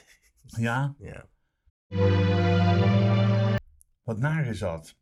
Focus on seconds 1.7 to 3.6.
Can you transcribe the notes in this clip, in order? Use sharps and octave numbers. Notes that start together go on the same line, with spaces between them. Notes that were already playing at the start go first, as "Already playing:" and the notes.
G2 F3 B4
F5
A2 G3 D5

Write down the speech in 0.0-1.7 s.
Ja, ja.